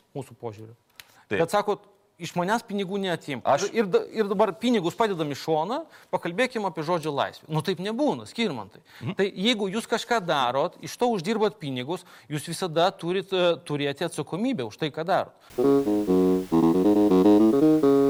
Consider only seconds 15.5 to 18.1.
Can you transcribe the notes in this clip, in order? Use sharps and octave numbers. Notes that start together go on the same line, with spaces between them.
B2
C#3
G#2
F#2
E2
E2
F#2
G#2
G#2
F#2
G#2
A2
C#3
D#3
C#3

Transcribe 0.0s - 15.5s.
mūsų požiūriu. Taip. Bet sakot, iš manęs pinigų neatim. Aš... Ir, ir dabar pinigus padedam į šoną, pakalbėkime apie žodžio laisvę. Nu taip nebūna, skirmantai. Mhm. Tai jeigu jūs kažką darot, iš to uždirbat pinigus, jūs visada turit uh, turėti atsakomybę už tai, ką darot.